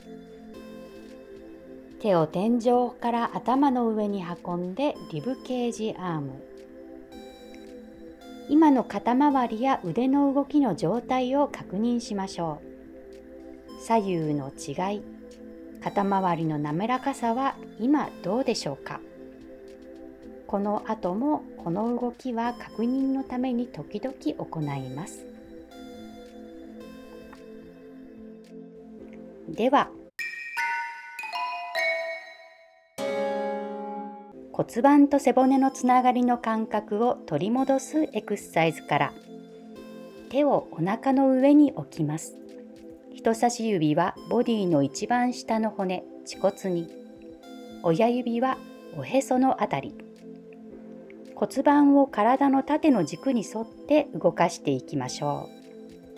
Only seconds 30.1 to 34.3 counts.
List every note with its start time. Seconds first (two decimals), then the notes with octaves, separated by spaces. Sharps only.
30.19 A#6 D7 D#7
30.57 A#5 F#6 A6 B6 C7
31.19 A5 D#7
31.33 F5 B5
31.75 E5 F#5 A#6 C#7
32.98 G3 G#3 C#4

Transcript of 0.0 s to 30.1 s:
手を天井から頭の上に運んでリブケージアーム。今の肩周りや腕の動きの状態を確認しましょう。左右の違い肩周りの滑らかさは今どうでしょうか？この後もこの動きは確認のために時々行います。では